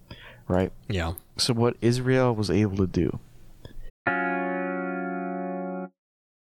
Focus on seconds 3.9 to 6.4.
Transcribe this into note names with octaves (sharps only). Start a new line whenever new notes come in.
F#3 C#4 F4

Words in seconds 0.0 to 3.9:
right? yeah. So what Israel was able to do,